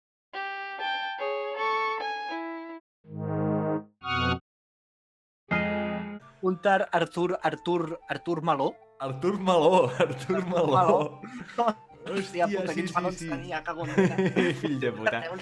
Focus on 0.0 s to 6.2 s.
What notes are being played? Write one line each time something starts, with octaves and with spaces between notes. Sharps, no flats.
G4
G5 A5
G#4 C#5
A4 C#6
G#5
E4
G#2 D#3
F2 B2 F#5 C#6 D#6 F6
F2 G#3 D#5 G#5 F6 C7 D#7